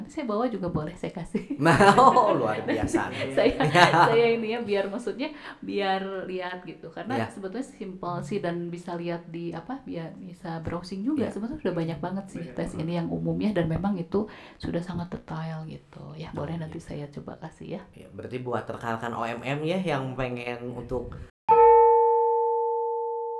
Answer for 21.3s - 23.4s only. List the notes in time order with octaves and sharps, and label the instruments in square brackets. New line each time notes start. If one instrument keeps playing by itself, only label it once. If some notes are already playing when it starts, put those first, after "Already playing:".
[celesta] A#4 A5